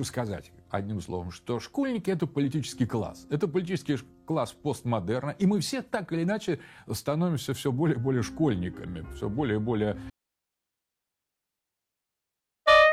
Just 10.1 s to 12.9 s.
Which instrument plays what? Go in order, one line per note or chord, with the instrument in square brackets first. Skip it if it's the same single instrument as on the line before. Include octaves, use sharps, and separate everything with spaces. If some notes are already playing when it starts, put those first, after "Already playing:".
[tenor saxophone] D5 [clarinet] D#5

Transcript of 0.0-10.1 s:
сказать, одним словом, что школьники— это политический класс. Это политический класс постмодерна, и мы все так или иначе становимся все более и более школьниками, все более и более